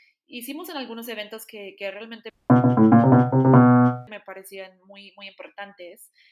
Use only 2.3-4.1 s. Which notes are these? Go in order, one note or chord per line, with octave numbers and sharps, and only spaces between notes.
B2
B2
A2
A#2
C3
B2
C3
C3
B2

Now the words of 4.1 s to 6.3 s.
me parecían muy, muy importantes.